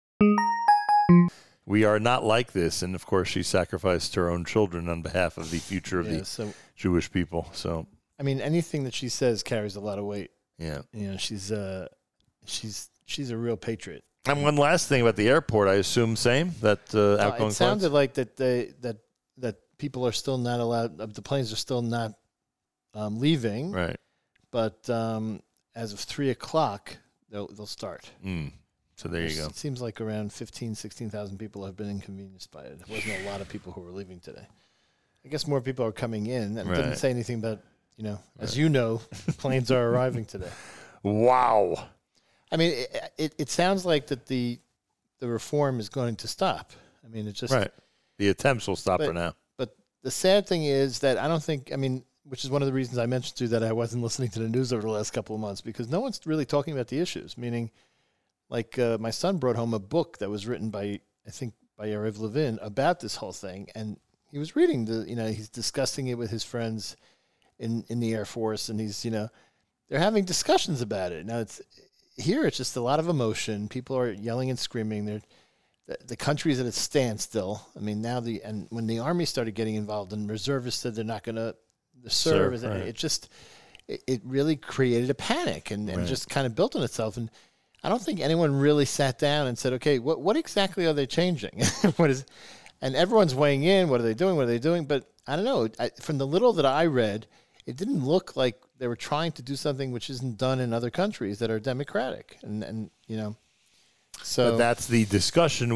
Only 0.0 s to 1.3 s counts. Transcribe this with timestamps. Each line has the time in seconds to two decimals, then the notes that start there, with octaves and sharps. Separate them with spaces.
0.21 G#3
0.38 A#5
0.68 G#5
0.89 G#5
1.09 F3